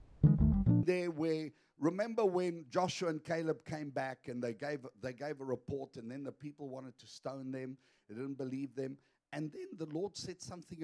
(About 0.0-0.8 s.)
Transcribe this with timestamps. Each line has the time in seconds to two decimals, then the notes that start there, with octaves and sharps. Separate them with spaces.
0.23 D3 E3 G3 G#3
0.38 G1 D#2 D#3 A3
0.51 F#1 G3
0.66 A#2 F3 C#4 D4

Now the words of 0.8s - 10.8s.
there where remember when Joshua and Caleb came back and they gave they gave a report and then the people wanted to stone them. They didn't believe them. And then the Lord said something